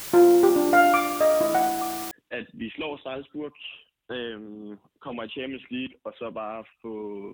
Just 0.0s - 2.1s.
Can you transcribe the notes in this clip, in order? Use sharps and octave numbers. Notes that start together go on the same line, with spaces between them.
F4
G4
D4
F5
D6
D#5
E4
F#5
D6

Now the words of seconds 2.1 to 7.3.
at vi slår Salzburg, øhm, kommer i Champions League, og så bare få